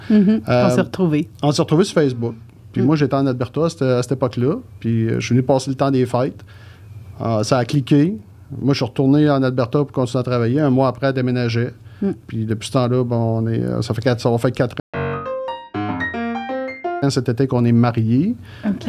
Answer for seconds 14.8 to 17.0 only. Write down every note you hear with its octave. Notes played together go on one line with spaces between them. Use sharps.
F#1
D#6
C5
A#5
G#2
F2
A#6
A#3
G5
C4
C7
F4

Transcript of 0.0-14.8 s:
là. Mhm. Euh, On s'est retrouvés. On s'est retrouvés sur Facebook. Puis moi, j'étais en Alberta à cette, à époque-là. Puis euh, je suis venu passer le temps des fêtes. Euh, ça a cliqué. Moi, je suis retourné en Alberta pour continuer à travailler. Un mois après, elle déménageait. Mm. Puis depuis ce temps-là, bon, on est, euh, ça, fait quatre, ça va faire quatre